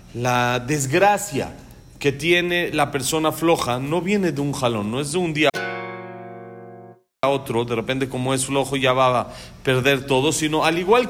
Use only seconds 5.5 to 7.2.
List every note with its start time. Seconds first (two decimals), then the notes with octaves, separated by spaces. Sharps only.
5.54 A#2 F#3 A#3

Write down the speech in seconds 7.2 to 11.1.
a otro, de repente como es flojo ya va a perder todo, sino al igual